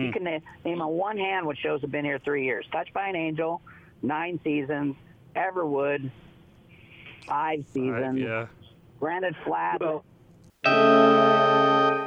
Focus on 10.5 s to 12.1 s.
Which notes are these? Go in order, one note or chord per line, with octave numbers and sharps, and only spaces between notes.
C#3 A3 C#4 A4 D#5 E5 G5